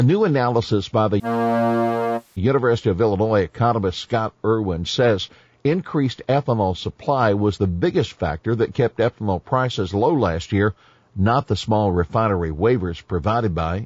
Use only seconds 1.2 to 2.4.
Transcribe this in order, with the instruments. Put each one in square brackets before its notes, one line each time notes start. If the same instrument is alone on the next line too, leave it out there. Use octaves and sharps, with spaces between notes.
[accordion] A#2 A#3